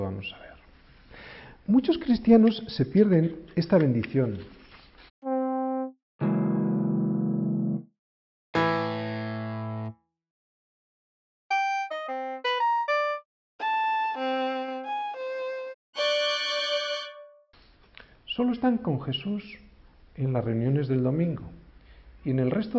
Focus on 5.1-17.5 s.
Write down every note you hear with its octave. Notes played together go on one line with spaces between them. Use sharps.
C4
C#3 E3 F#3 G#3 A#3
A2 E3
G5
D#5
C4
B4
A#5
D5
A5
C4
G#5
C5
D5 C#6 F#6 G6